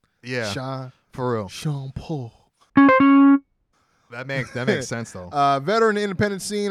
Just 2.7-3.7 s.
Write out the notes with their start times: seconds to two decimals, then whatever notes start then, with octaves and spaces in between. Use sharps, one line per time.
2.77 C#4
2.89 C5
3.00 C#4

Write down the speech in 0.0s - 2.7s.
yeah, Sean. for real. Sean Paul.